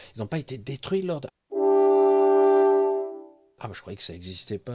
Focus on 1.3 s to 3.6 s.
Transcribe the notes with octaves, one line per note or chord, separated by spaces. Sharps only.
D4 E4 G4